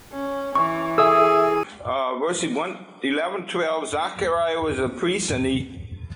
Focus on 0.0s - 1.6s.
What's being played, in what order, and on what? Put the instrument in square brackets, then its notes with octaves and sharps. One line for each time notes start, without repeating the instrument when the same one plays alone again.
[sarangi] C#4
[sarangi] E3 [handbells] C#6
[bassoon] G#4 [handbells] A4 [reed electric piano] E5 D#6 E6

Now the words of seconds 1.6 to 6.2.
uh, verse 1, 11, 12, Zachariah was a priest and he